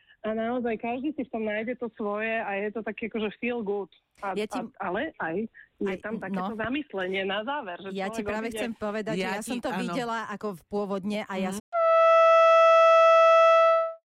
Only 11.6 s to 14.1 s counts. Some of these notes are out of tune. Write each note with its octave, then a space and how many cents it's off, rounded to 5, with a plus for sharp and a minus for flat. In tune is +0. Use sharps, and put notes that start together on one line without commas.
E5 -5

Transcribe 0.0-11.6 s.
a naozaj každý si v tom nájde to svoje a je to také akože feel good. A, ja ti... a, ale aj je tam takéto no. zamyslenie na záver. Že ja ti práve chcem povedať, ja, že ja som to áno. videla ako v pôvodne a ja mm.